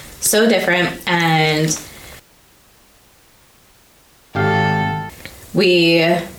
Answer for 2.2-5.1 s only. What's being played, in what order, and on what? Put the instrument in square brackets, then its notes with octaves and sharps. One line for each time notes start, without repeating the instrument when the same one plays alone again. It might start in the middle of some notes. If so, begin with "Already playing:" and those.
[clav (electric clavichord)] G#1 G4 F5 [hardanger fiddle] A4